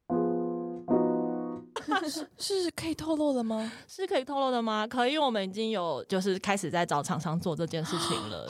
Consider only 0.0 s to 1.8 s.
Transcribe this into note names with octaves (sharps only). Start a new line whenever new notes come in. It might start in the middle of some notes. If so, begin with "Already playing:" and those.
F3 B3 F4 G#4
F3 B3 D#4 F#4